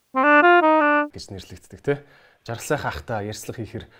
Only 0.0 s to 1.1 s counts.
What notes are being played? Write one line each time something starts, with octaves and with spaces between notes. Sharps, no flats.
C4
D4
F4
D#4
D4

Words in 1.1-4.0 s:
гэж нэрлэгддэг тий. Жаргалсайхан ахта ярьцлага хийхэр